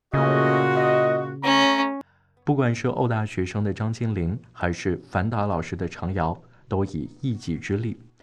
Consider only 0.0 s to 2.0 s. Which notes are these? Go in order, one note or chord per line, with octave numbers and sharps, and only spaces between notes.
A#2 C#3 A3 C#4 F#4 D#5
D#5
A3 C#4 C#5 A#5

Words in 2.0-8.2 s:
不管是殴打学生的张金玲，还是反打老师的常瑶，都以一己之力，